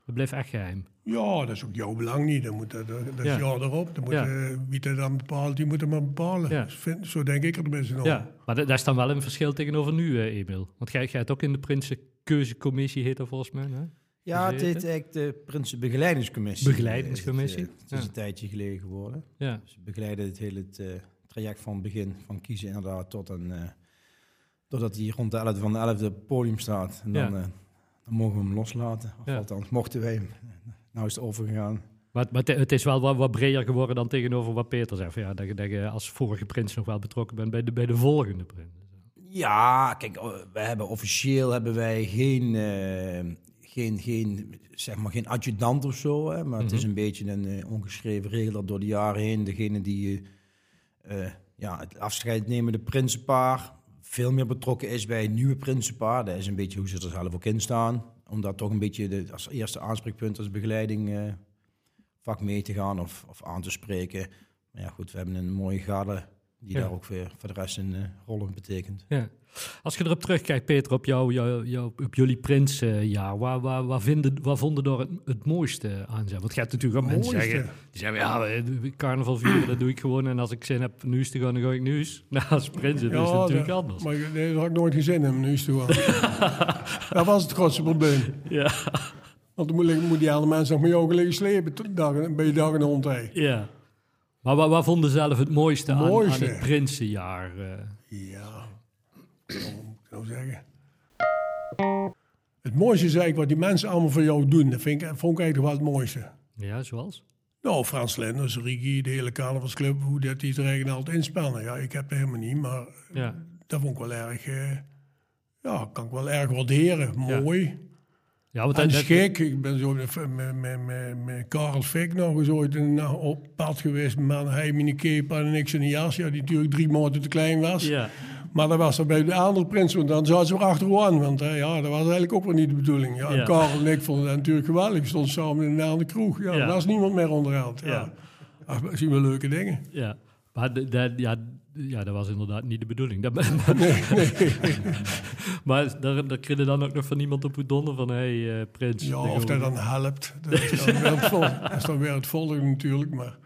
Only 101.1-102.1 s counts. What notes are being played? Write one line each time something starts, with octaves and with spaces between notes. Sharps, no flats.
D#5 F5
G3 A#5